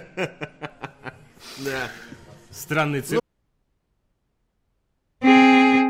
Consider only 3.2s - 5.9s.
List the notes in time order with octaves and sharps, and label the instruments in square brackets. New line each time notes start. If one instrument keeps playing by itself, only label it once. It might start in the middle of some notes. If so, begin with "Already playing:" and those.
[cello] C4 G#4